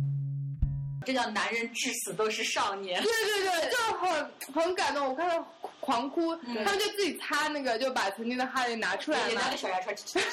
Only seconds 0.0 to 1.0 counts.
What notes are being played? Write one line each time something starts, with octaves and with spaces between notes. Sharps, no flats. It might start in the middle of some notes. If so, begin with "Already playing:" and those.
Already playing: C#3
C#3